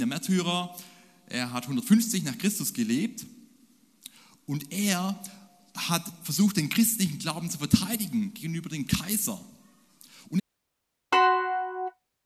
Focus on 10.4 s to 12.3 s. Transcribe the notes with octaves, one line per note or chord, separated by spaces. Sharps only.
F#4 B5 C6